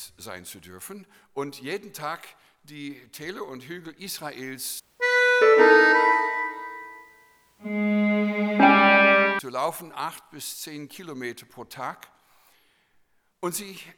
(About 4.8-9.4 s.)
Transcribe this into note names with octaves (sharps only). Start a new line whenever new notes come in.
B4
A4 D5
D#4 E4 A4 A#4
B5
G#3
G3 C#4 G5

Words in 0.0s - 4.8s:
sein zu dürfen und jeden Tag die Täler und Hügel Israels